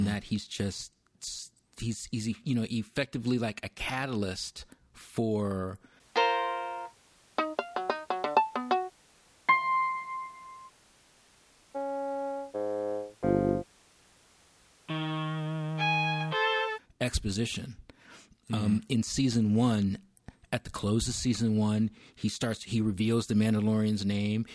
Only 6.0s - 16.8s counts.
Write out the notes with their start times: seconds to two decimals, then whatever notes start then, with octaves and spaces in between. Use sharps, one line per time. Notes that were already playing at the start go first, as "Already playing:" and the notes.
6.16 F4 A#4 C5
7.38 D#4
7.59 F5
7.76 F#3
7.90 D#4
8.10 F#3
8.24 D3
8.37 A5
8.55 B3
8.71 F#4
9.49 C6
11.74 C#4
12.54 G#2
13.23 G1 F3
14.90 D#3
15.78 G#5
16.32 A4 C5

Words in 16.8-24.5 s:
exposition. Mm-hmm. Um, in season one, at the close of season one, he starts. He reveals the Mandalorian's name.